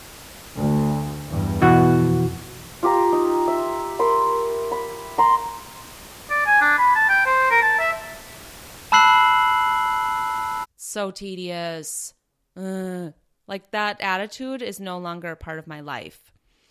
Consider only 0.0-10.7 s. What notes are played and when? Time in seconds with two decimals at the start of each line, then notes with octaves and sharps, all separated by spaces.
0.56 D2
1.29 E2 G2
1.62 B2 E3 F#4
1.92 F2
2.83 F4 G4 A#5
3.12 D#4
3.48 E5
3.99 A#4 B5 C6
4.71 B5
5.18 A#5 C6
6.30 D5
6.46 G#5
6.61 D4
6.78 B5
6.95 A5
7.09 G5
7.26 C5
7.51 A#4
7.62 A5
7.79 E5
8.92 A5 B5 E6 F#6 C7 F#7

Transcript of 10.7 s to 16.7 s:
so tedious. Ugh. Like that attitude is no longer a part of my life.